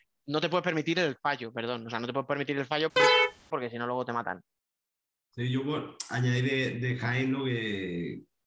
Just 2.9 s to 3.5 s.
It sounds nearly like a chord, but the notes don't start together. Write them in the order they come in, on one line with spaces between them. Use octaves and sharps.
B4 G#4 A4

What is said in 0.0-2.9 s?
no te puedes permitir el fallo, perdón, o sea, no te puedes permitir el fallo